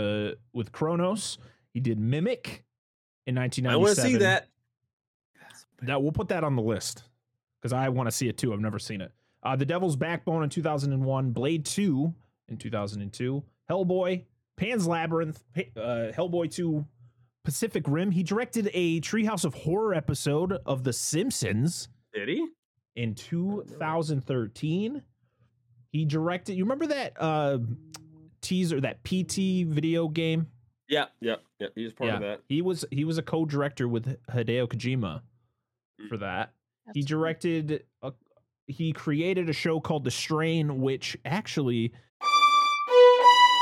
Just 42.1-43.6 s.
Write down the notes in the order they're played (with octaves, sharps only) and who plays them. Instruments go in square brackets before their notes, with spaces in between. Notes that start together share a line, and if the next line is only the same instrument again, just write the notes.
[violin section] D6
B4
B5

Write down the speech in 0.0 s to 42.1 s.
uh, with Cronos. He did Mimic in 1997. I want to see that. That we'll put that on the list because I want to see it too. I've never seen it. Uh, the Devil's Backbone in 2001, Blade 2 in 2002, Hellboy, Pan's Labyrinth, uh, Hellboy 2, Pacific Rim. He directed a Treehouse of Horror episode of The Simpsons Did he? in 2013. He directed. You remember that uh, teaser, that PT video game? Yeah, yeah, yeah. He was part of that. He was he was a co-director with Hideo Kojima for that. he directed a, he created a show called The Strain which actually